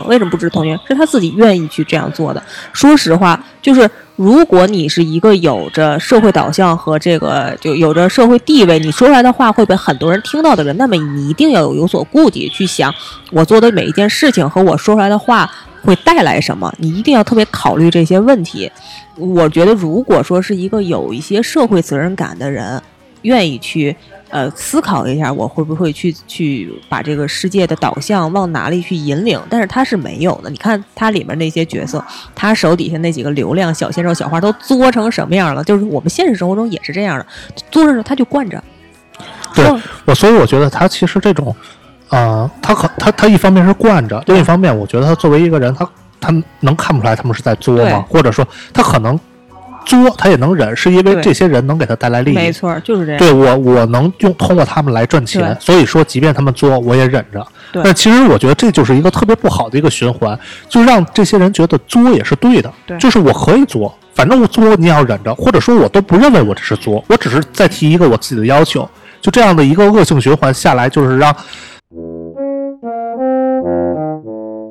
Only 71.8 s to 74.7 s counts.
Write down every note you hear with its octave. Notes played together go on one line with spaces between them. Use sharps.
E2
C#4
A#3
C4
F2
D#3
A2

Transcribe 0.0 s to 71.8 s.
为什么不值得同情？是他自己愿意去这样做的。说实话，就是如果你是一个有着社会导向和这个就有着社会地位，你说出来的话会被很多人听到的人，那么你一定要有有所顾忌，去想我做的每一件事情和我说出来的话会带来什么，你一定要特别考虑这些问题。我觉得，如果说是一个有一些社会责任感的人，愿意去呃思考一下，我会不会去去把这个世界的导向往哪里去引领？但是他是没有的。你看他里面那些角色，他手底下那几个流量小鲜肉、小花都作成什么样了？就是我们现实生活中也是这样的，作着他就惯着。对我所以我觉得他其实这种，呃，他可他他一方面是惯着，另一方面我觉得他作为一个人，他他能看不出来他们是在作吗？或者说他可能作他也能忍，是因为这些人能给他带来利益。没错，就是这样。对我，我能用通过他们来赚钱，所以说，即便他们作，我也忍着。对但其实我觉得这就是一个特别不好的一个循环，就让这些人觉得作也是对的，对就是我可以作，反正我作你也要忍着，或者说我都不认为我这是作，我只是再提一个我自己的要求，就这样的一个恶性循环下来，就是让，